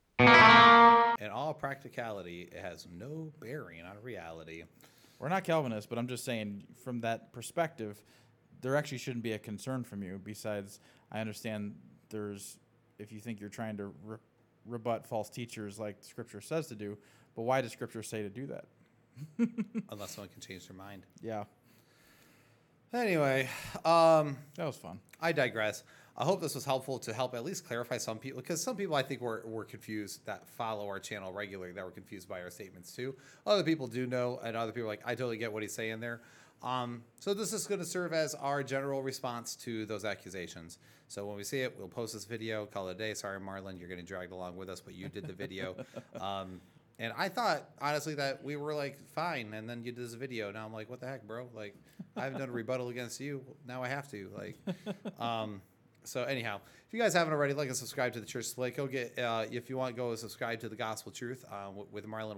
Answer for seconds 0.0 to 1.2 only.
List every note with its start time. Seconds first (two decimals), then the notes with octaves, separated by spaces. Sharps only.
0.20 B2
0.27 A#3
0.34 E4
0.41 A3
0.48 A#3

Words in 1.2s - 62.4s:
In all practicality, it has no bearing on reality. We're not Calvinists, but I'm just saying from that perspective, there actually shouldn't be a concern from you. Besides, I understand there's if you think you're trying to re- rebut false teachers like Scripture says to do, but why does Scripture say to do that? Unless someone can change their mind. Yeah, Anyway, um, that was fun. I digress. I hope this was helpful to help at least clarify some people because some people I think were, were confused that follow our channel regularly that were confused by our statements too. Other people do know, and other people are like, I totally get what he's saying there. Um, so this is going to serve as our general response to those accusations. So when we see it, we'll post this video, call it a day. Sorry, Marlon, you're getting dragged along with us, but you did the video. um, and I thought honestly that we were like fine, and then you did this video. Now I'm like, what the heck, bro? Like, I haven't done a rebuttal against you. Now I have to. Like, um, so anyhow, if you guys haven't already, like and subscribe to the Church Display. Go get uh, if you want, go subscribe to the Gospel Truth w- with Marlon